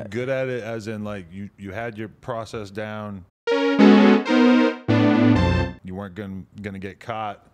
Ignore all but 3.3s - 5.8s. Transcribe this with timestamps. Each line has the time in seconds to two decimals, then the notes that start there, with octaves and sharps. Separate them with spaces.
3.47 C#4 A#4
3.79 G#3 B3 C#4 F#4 G#4 A4
4.25 B3 D#4 A#4 C5
4.88 A2 B3 D4
5.35 B1 F2 C5 A5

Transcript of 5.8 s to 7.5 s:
You weren't gonna gonna get caught.